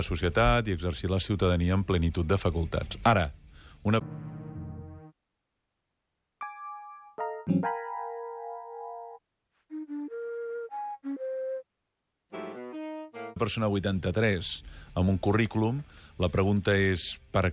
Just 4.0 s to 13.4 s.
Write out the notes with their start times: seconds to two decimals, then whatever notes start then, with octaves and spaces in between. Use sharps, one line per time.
4.01 B1 A2 D3 D#3
4.56 F1
6.41 G#5 D6
7.18 A4 D#5 F5 A#5
7.47 G#2 E3 F#3 C4 C#4
7.63 A#4 F5 G5 G#5 A#5 B5
9.71 D#4
9.88 D4
10.10 A#4
10.71 G#5
11.04 C#4
11.19 C5
12.32 G#2 F3 F#3 A3 E4 G4
12.54 B2
12.72 D#4
13.14 A2 A#3